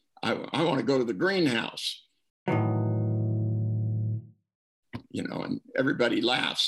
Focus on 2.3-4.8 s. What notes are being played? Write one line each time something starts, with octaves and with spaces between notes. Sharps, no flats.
A2 D#3 E3 F#3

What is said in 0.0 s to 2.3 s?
I, I want to go to the greenhouse,